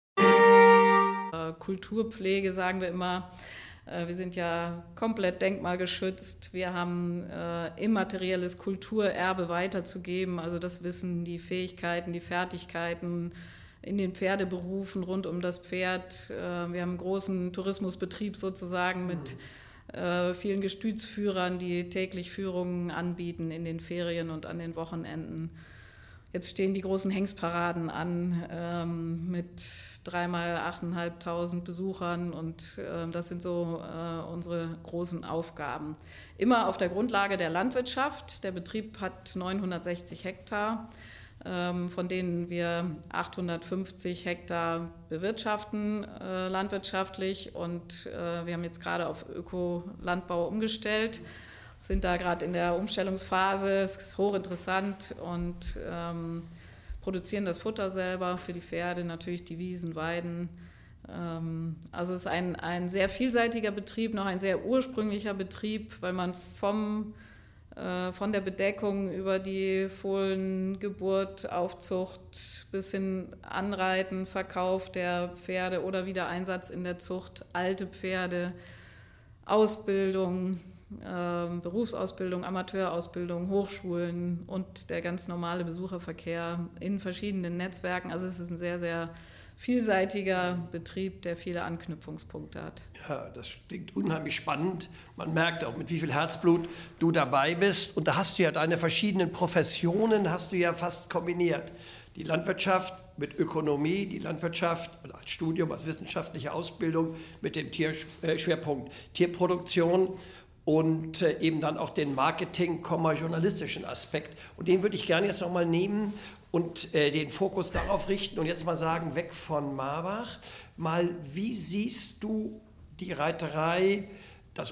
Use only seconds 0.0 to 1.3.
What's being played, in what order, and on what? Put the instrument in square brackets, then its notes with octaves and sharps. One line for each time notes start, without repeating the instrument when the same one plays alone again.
[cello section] G3 A#4 [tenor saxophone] G4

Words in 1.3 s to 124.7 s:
Kulturpflege, sagen wir immer. Äh, wir sind ja komplett denkmalgeschützt. Wir haben äh, immaterielles Kulturerbe weiterzugeben, also das Wissen, die Fähigkeiten, die Fertigkeiten in den Pferdeberufen rund um das Pferd. Äh, wir haben einen großen Tourismusbetrieb sozusagen mit äh, vielen Gestütsführern, die täglich Führungen anbieten in den Ferien und an den Wochenenden. Jetzt stehen die großen Hengstparaden an ähm, mit dreimal 8.500 Besuchern und äh, das sind so äh, unsere großen Aufgaben. Immer auf der Grundlage der Landwirtschaft. Der Betrieb hat 960 Hektar, ähm, von denen wir 850 Hektar bewirtschaften äh, landwirtschaftlich und äh, wir haben jetzt gerade auf Ökolandbau umgestellt sind da gerade in der Umstellungsphase, es ist hochinteressant und ähm, produzieren das Futter selber für die Pferde, natürlich die Wiesen, Weiden. Ähm, also es ist ein, ein sehr vielseitiger Betrieb, noch ein sehr ursprünglicher Betrieb, weil man vom, äh, von der Bedeckung über die Fohlengeburt, Aufzucht bis hin Anreiten, Verkauf der Pferde oder Wiedereinsatz in der Zucht, alte Pferde, Ausbildung, Berufsausbildung, Amateurausbildung, Hochschulen und der ganz normale Besucherverkehr in verschiedenen Netzwerken. Also es ist ein sehr, sehr vielseitiger Betrieb, der viele Anknüpfungspunkte hat. Ja, das klingt unheimlich spannend. Man merkt auch, mit wie viel Herzblut du dabei bist. Und da hast du ja deine verschiedenen Professionen, hast du ja fast kombiniert. Die Landwirtschaft mit Ökonomie, die Landwirtschaft als Studium, als wissenschaftliche Ausbildung mit dem Tierschwerpunkt äh, Tierproduktion und äh, eben dann auch den Marketing, journalistischen Aspekt. Und den würde ich gerne jetzt nochmal nehmen und äh, den Fokus darauf richten und jetzt mal sagen, weg von Marbach, mal, wie siehst du die Reiterei, das